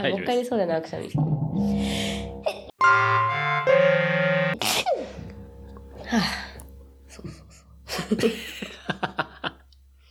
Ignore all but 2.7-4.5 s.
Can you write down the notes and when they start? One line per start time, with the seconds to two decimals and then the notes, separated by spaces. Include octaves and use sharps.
2.81 A2 G4 C6 F6
3.28 D3 F5
3.67 D#3 F3 C5 C#5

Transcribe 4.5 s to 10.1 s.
あ、そうそうそう。